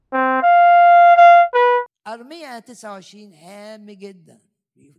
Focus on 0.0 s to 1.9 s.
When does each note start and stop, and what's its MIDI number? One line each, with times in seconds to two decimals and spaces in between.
0.13 0.40 60
0.42 1.16 77
1.17 1.42 77
1.54 1.78 71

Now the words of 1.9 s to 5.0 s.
أرمية تسعة وعشرين هام جدا.